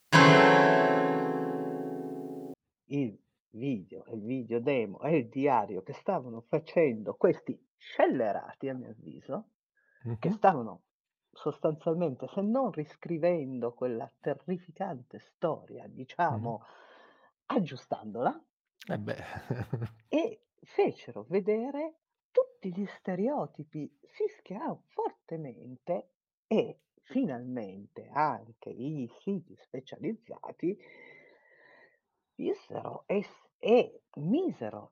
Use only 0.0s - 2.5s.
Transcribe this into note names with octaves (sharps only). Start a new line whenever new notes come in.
C#3 E3 F#3 A3 C4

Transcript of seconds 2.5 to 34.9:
il video e il video demo e il diario che stavano facendo questi scellerati, a mio avviso, che Mh-mh. stavano sostanzialmente, se non riscrivendo quella terrificante storia, diciamo aggiustandola Eh e fecero vedere tutti gli stereotipi, si schia fortemente e finalmente anche i siti specializzati vissero e e misero